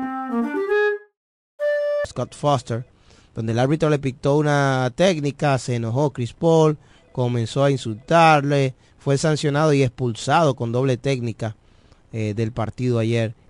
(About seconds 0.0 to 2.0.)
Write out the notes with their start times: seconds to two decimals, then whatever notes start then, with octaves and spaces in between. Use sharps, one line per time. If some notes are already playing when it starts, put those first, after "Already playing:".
Already playing: C4
0.31 A#3
0.43 D4
0.55 G4
0.68 G#4
1.60 D5